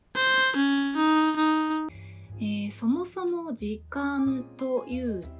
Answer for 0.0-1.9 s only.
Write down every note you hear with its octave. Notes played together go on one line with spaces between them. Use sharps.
C5
C#4
D#4
D#4